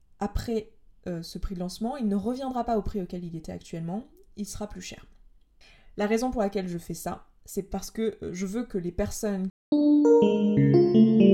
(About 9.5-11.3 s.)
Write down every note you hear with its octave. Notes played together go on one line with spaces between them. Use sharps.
D4
A#4
G#3
C#3
F4
A3
G3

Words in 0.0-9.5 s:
après euh, ce prix de lancement, il ne reviendra pas au prix auquel il était actuellement, il sera plus cher. La raison pour laquelle je fais ça, c'est parce que je veux que les personnes